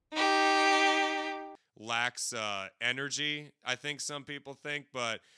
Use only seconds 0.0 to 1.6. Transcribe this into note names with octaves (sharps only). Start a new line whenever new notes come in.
D#4 G4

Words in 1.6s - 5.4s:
lacks uh, energy. I think some people think, but